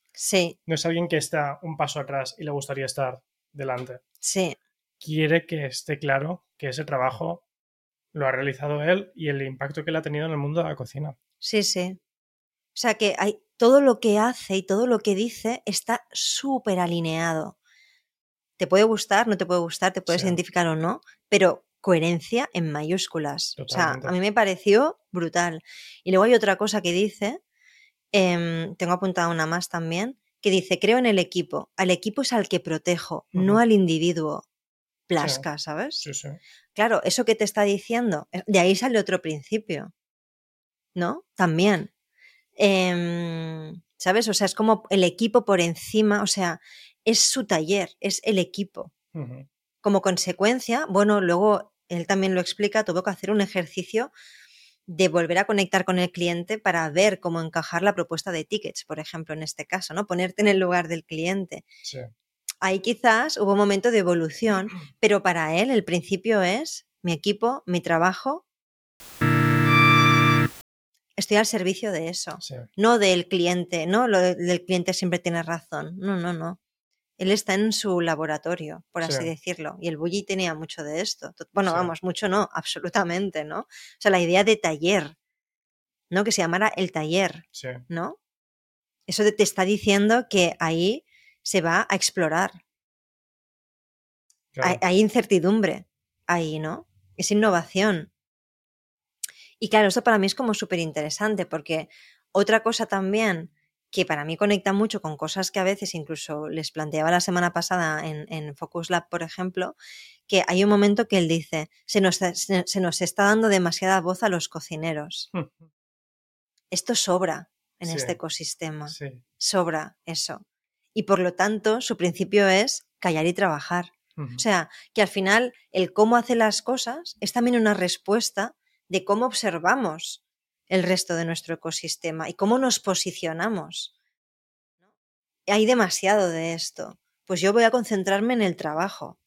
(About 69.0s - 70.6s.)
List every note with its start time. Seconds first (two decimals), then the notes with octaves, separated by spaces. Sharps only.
69.21 A#2 D3 E4
69.68 D6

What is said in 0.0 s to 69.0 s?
Sí. No es alguien que está un paso atrás y le gustaría estar delante. Sí. Quiere que esté claro que ese trabajo lo ha realizado él y el impacto que él ha tenido en el mundo de la cocina. Sí, sí. O sea que hay, todo lo que hace y todo lo que dice está súper alineado. Te puede gustar, no te puede gustar, te puedes identificar o no, pero coherencia en mayúsculas. O sea, a mí me pareció brutal. Y luego hay otra cosa que dice, em, tengo apuntada una más también, que dice, creo en el equipo. Al equipo es al que protejo, no al individuo. Plasca, ¿sabes? Sí, sí. Claro, eso que te está diciendo, eh, de ahí sale otro principio. ¿No? También. Em, ¿Sabes? O sea, es como el equipo por encima, o sea, es su taller, es el equipo. Como consecuencia, bueno, luego él también lo explica, tuvo que hacer un ejercicio de volver a conectar con el cliente para ver cómo encajar la propuesta de tickets, por ejemplo, en este caso, ¿no? Ponerte en el lugar del cliente. Sí ahí quizás hubo un momento de evolución, pero para él el principio es mi equipo, mi trabajo,